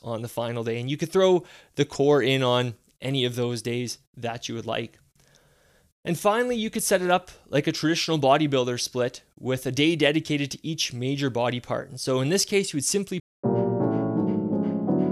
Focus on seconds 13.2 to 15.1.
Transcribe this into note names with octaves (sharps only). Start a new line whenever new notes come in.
B1 A#2 G3
A#1 A2 E3 A3 C#4
G#2 D#3 F#3 A3
A2 F3 G#3 C#4
G2 D3 F#3 B3 E4